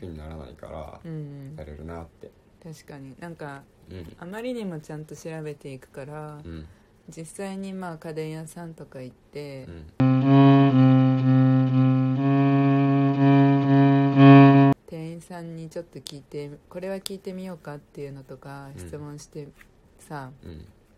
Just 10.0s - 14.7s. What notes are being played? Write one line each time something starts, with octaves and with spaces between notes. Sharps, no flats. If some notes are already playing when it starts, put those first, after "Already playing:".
Already playing: C3
C#3
C3
C3
C3
C#3
C#3
C#3
C#3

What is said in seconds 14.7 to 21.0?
店員さんにちょっと聞いてこれは聞いてみようかっていうのとかうん。質問してさ、うん